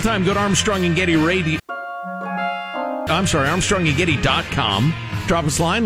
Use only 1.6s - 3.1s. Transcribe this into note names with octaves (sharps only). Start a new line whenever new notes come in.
C#5 F5
F#3
F#3 C#5 F5 G#5
F5 E6
C4 D4 D#4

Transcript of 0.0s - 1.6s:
time. Go to Armstrong and Getty Radio.